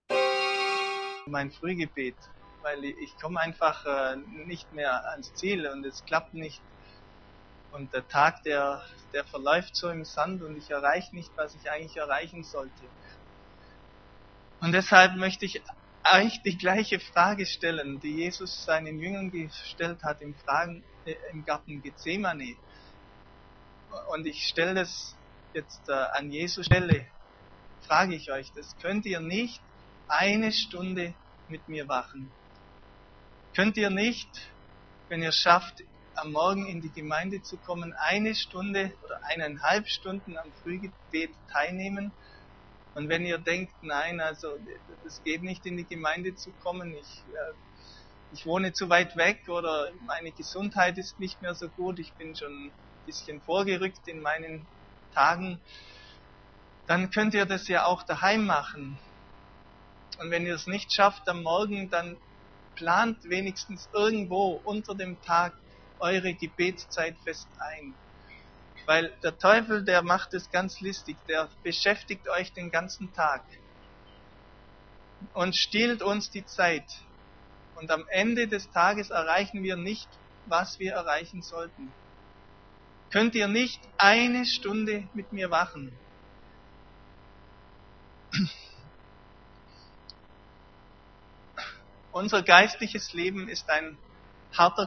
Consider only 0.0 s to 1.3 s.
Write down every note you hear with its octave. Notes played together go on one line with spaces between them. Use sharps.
G4 C5 C#6 D#6 F6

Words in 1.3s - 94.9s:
mein Frühgebet weil ich komme einfach äh, nicht mehr ans Ziel und es klappt nicht. Und der Tag, der, der verläuft so im Sand und ich erreiche nicht, was ich eigentlich erreichen sollte. Und deshalb möchte ich euch die gleiche Frage stellen, die Jesus seinen Jüngern gestellt hat im, Fragen, äh, im Garten Gethsemane. Und ich stelle das jetzt äh, an Jesus Stelle, frage ich euch, das könnt ihr nicht eine Stunde mit mir wachen. Könnt ihr nicht, wenn ihr schafft, am Morgen in die Gemeinde zu kommen, eine Stunde oder eineinhalb Stunden am Frühgebet teilnehmen? Und wenn ihr denkt, nein, also das geht nicht in die Gemeinde zu kommen, ich, äh, ich wohne zu weit weg oder meine Gesundheit ist nicht mehr so gut, ich bin schon ein bisschen vorgerückt in meinen Tagen, dann könnt ihr das ja auch daheim machen. Und wenn ihr es nicht schafft am Morgen, dann plant wenigstens irgendwo unter dem Tag eure Gebetszeit fest ein. Weil der Teufel, der macht es ganz listig, der beschäftigt euch den ganzen Tag und stiehlt uns die Zeit. Und am Ende des Tages erreichen wir nicht, was wir erreichen sollten. Könnt ihr nicht eine Stunde mit mir wachen? Unser geistliches Leben ist ein harter